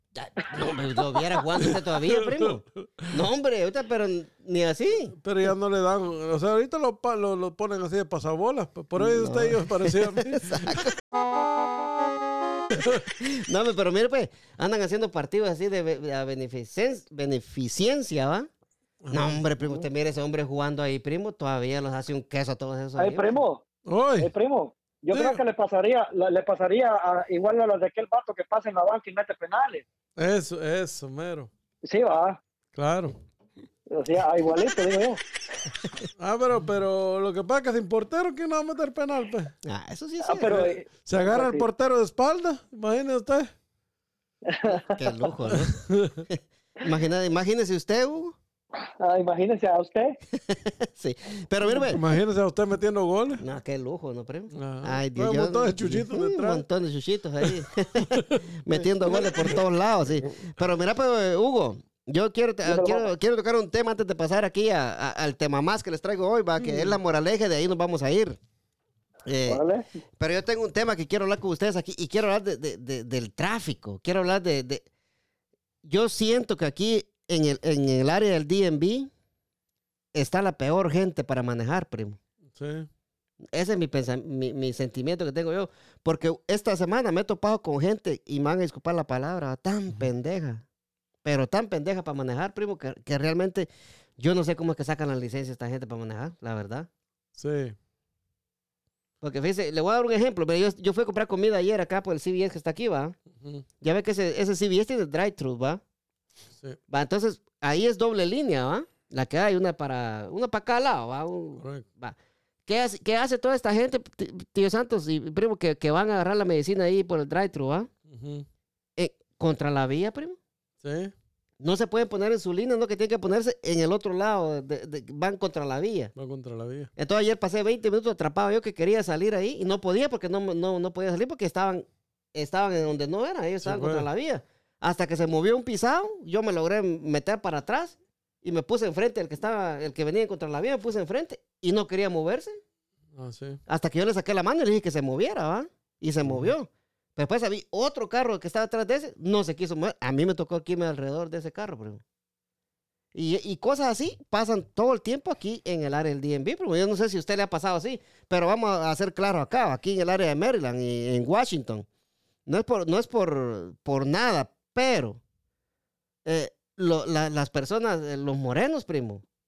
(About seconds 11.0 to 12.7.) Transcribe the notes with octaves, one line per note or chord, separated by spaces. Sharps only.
B3 G#4
D4 G#4
B3
D4
C#4
C#4
F4